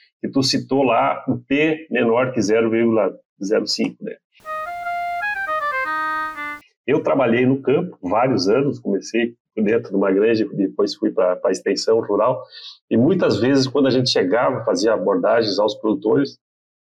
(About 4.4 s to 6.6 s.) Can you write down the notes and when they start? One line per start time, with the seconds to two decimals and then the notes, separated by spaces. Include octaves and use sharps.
4.46 D#5
4.66 F5
4.85 F5
5.22 G#5
5.35 G5
5.47 D#5
5.61 D5
5.72 C5
5.86 D#4
6.36 D4